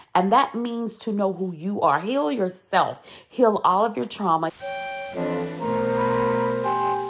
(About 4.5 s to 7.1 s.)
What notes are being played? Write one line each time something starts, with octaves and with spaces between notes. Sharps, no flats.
C#5 G5
F2 E3 D4
B2 A3 A#4 C5 A#5
B5
G4 G5 G#5 C6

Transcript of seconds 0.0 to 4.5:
And that means to know who you are. Heal yourself. Heal all of your trauma.